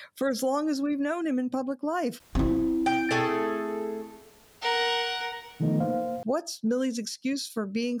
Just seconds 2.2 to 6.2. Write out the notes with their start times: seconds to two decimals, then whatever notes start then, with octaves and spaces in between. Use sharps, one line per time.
2.35 C4 E4
2.86 G5
3.11 A3 G#4 A4
4.62 A#4 F#5
5.60 C3 D#3 F3 A3 B3 D#4
5.80 A#3 C5 F5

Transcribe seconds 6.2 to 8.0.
What's Milley's excuse for being